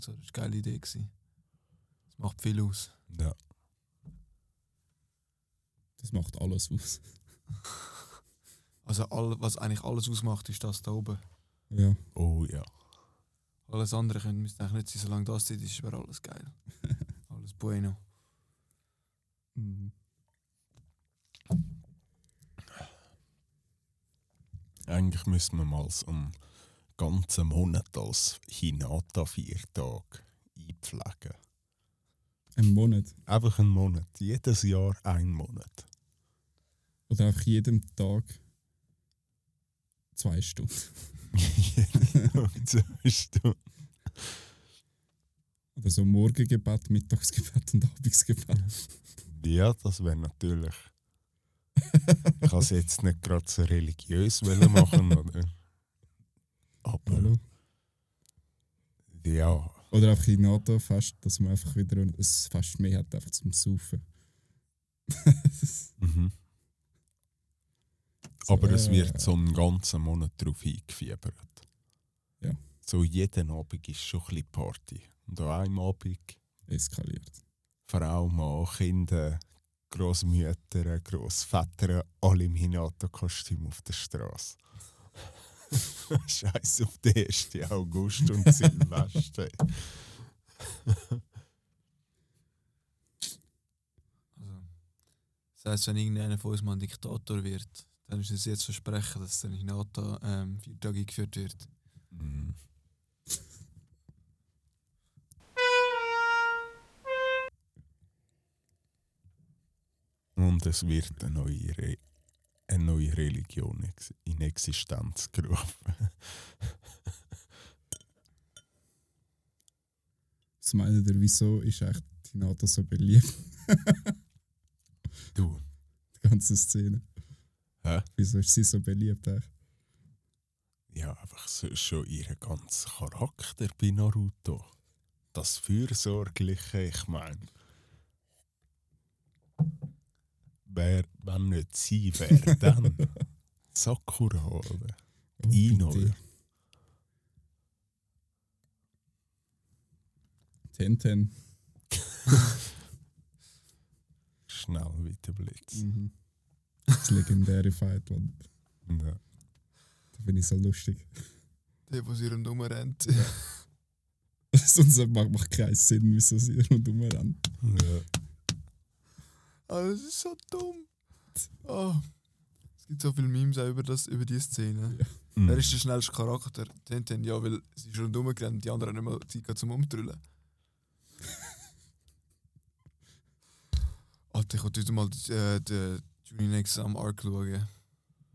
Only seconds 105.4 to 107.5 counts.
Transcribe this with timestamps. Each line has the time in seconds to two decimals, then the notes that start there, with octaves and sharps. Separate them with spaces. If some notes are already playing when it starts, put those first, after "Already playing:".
105.57 B4
105.91 A#4
107.06 C5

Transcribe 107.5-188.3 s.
Und es wird eine neue, Re eine neue Religion ex in Existenz gerufen. Was meint ihr, wieso ist echt die NATO so beliebt? Du, Die ganze Szene. Hä? Wieso ist sie so beliebt? Echt? Ja, einfach so, schon ihr ganzer Charakter bei Naruto. Das Fürsorgliche, ich meine. Wer, wenn nicht sie, wer dann? Sakura, oder? Oh, Ino. Tenten. Schnell wie der Blitz. Mhm. Das legendäre Fight. Ja. Finde ich so lustig. Der, der sich rundherum rennt. Sonst macht, macht keinen Sinn, wieso sie rundherum rennt. Ja. Ah, das ist so dumm. Ah. Es gibt so viele Memes auch über, das, über diese Szene. Ja. Wer ist der schnellste Charakter? Tenten, ja, weil sie ist rundherum gerannt, die anderen haben nicht mal Zeit gehabt zum Umtrüllen. Alter, ich wollte heute mal äh, den Juni Next am Arc schauen.